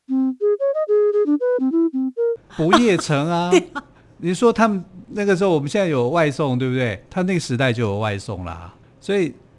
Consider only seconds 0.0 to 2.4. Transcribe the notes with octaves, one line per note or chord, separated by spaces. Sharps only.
C4
G#4
C#5
D#5
G#4
G#4
D4
B4
C4
E4
C4
A#4